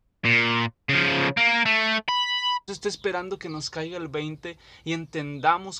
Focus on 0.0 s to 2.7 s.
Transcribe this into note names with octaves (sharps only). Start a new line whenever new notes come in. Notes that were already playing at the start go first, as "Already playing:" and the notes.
A#2
C#3 F3
A#3
A3
B5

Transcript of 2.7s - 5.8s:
está esperando que nos caiga el 20 y entendamos